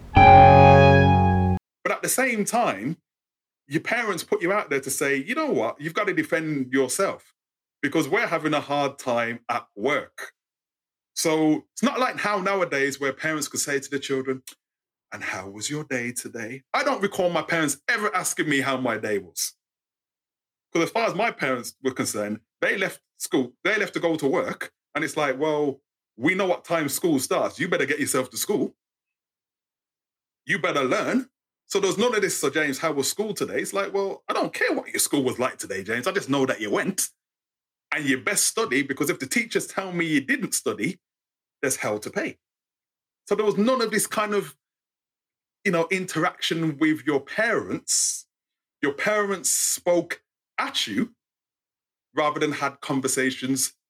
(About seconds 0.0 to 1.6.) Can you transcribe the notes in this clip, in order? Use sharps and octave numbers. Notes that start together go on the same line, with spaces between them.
F#2 C#3 G5 G#5